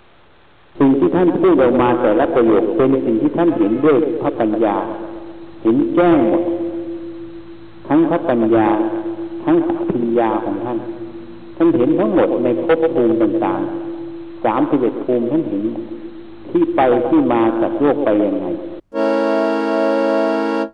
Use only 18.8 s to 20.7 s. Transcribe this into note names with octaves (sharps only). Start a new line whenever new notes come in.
A3 C#4 E4 A#4 C#5